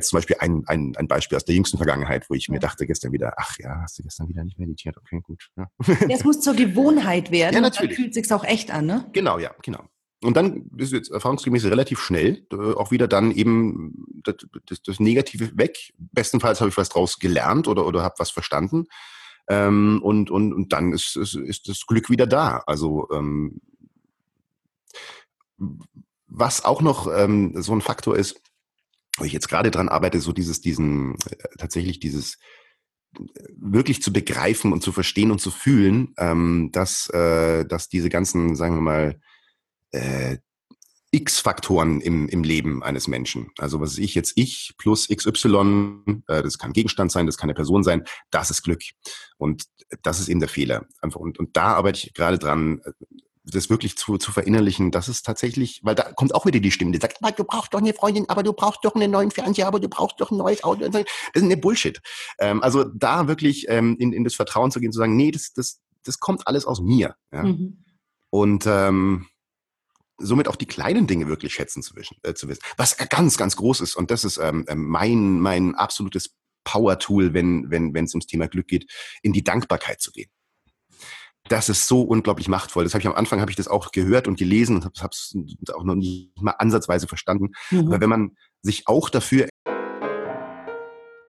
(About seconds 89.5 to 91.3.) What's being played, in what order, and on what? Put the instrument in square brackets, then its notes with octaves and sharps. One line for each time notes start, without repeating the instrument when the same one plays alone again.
[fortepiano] G#3 C4 E4 F#4 A#4 B4
D3 G#3 D4 E4 G#4 C5
A#1 C3
A#4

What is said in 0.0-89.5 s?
jetzt zum Beispiel ein, ein, ein Beispiel aus der jüngsten Vergangenheit, wo ich mir dachte gestern wieder, ach ja, hast du gestern wieder nicht meditiert? Okay, gut. Ja. Es muss zur Gewohnheit werden. Ja, natürlich. Dann fühlt sich's auch echt an, ne? Genau, ja, genau. Und dann ist jetzt erfahrungsgemäß relativ schnell äh, auch wieder dann eben das, das, das Negative weg. Bestenfalls habe ich was draus gelernt oder, oder habe was verstanden. Ähm, und, und, und dann ist, ist, ist das Glück wieder da. Also ähm, was auch noch ähm, so ein Faktor ist, wo ich jetzt gerade dran arbeite, so dieses, diesen, äh, tatsächlich dieses äh, wirklich zu begreifen und zu verstehen und zu fühlen, ähm, dass, äh, dass diese ganzen, sagen wir mal, äh, X-Faktoren im, im Leben eines Menschen. Also was ich jetzt ich plus XY, äh, das kann Gegenstand sein, das kann eine Person sein, das ist Glück. Und das ist eben der Fehler. Einfach, und, und da arbeite ich gerade dran, äh, das wirklich zu, zu verinnerlichen, das ist tatsächlich, weil da kommt auch wieder die Stimme, die sagt, aber du brauchst doch eine Freundin, aber du brauchst doch einen neuen Fernseher, aber du brauchst doch ein neues Auto. Das ist eine Bullshit. Ähm, also da wirklich ähm, in, in das Vertrauen zu gehen, zu sagen, nee, das, das, das kommt alles aus mir. Ja? Mhm. Und ähm, somit auch die kleinen Dinge wirklich schätzen zu, wissen, äh, zu wissen. Was ganz, ganz groß ist, und das ist ähm, ähm mein, mein absolutes Power-Tool, wenn wenn wenn es ums Thema Glück geht, in die Dankbarkeit zu gehen das ist so unglaublich machtvoll. Das habe ich am Anfang habe ich das auch gehört und gelesen und habe es auch noch nicht mal ansatzweise verstanden. Mhm. Aber wenn man sich auch dafür